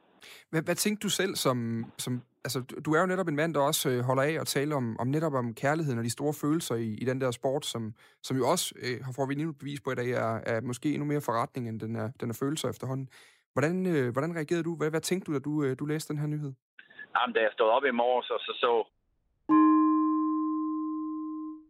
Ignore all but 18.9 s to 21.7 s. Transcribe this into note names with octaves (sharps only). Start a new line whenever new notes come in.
D#4 C6